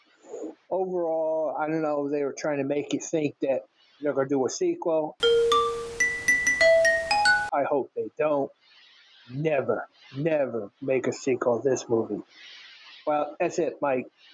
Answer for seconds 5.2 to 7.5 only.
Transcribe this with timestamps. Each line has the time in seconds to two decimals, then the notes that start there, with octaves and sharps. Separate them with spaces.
5.23 A#4
5.52 D6
6.00 B6
6.28 B6
6.47 B6
6.61 E5
6.85 A#6
7.11 G#5
7.25 F#6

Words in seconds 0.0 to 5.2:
overall, I don't know they were trying to make you think that they're going to do a sequel.